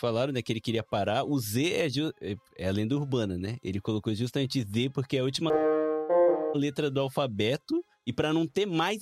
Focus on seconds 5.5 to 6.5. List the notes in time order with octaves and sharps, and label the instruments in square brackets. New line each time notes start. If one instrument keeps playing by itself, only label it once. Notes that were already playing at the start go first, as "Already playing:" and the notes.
Already playing: [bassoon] D#3
F3
D#3